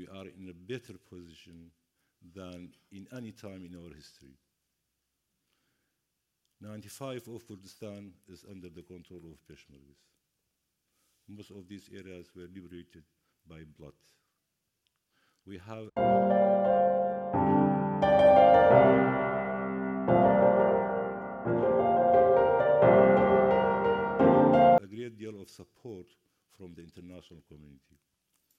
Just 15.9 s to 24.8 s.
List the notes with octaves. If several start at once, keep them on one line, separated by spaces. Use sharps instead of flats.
A#2 G3 A#3 C5 F5
D5 G5
C5 F5
F2 D3 G3
D5 G5
D5 G5
C5 F5
A#4 D5
C2 C3 G3
C2 A#2 F3 C5 F5
A#4 D5
G4 C5
A#4
A#2 F3 A#3 A#4
G4 C5
C5 F5
C5 F5
G4 C5
A#4
A#4 D5
C2 A#2 F3 G4 C5
G4 C5
A#4
A#4
F2 D3 F3 A#3 G4 C5
C5 F5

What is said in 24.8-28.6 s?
a great deal of support from the international community.